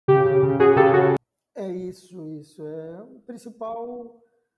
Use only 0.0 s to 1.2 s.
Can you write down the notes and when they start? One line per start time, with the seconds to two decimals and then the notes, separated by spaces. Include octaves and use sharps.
0.08 C#3 G4
0.26 C#3
0.43 C#3
0.60 C#3 F#4 G#4
0.76 C#3 G4 A4
0.93 C#3 F#4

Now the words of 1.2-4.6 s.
É isso, isso. É o principal,